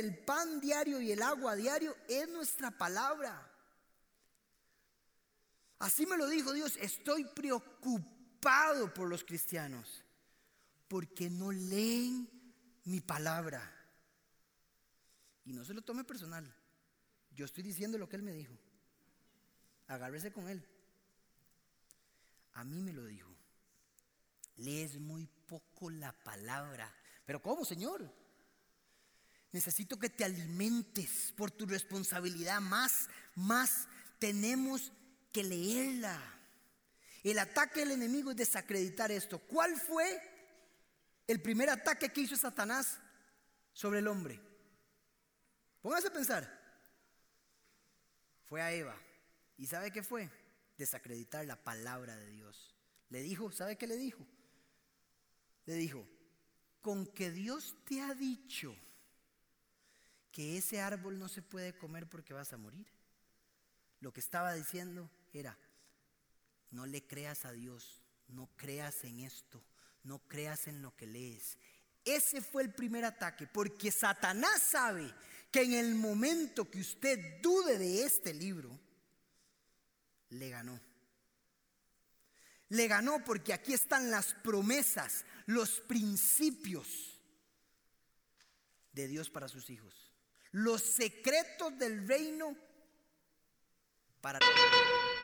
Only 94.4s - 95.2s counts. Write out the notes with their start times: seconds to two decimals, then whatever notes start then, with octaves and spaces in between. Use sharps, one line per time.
94.42 B4
94.57 B4
94.73 B4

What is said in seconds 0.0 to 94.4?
el pan diario y el agua diario es nuestra palabra. Así me lo dijo Dios, estoy preocupado por los cristianos porque no leen mi palabra. Y no se lo tome personal. Yo estoy diciendo lo que Él me dijo. Agárrese con Él. A mí me lo dijo. Lees muy poco la palabra. Pero ¿cómo, Señor? Necesito que te alimentes por tu responsabilidad. Más, más tenemos que leerla. El ataque del enemigo es desacreditar esto. ¿Cuál fue el primer ataque que hizo Satanás sobre el hombre? Póngase a pensar. Fue a Eva. ¿Y sabe qué fue? Desacreditar la palabra de Dios. Le dijo, ¿sabe qué le dijo? Le dijo, con que Dios te ha dicho que ese árbol no se puede comer porque vas a morir. Lo que estaba diciendo era, no le creas a Dios, no creas en esto, no creas en lo que lees. Ese fue el primer ataque, porque Satanás sabe que en el momento que usted dude de este libro, le ganó. Le ganó porque aquí están las promesas, los principios de Dios para sus hijos, los secretos del reino para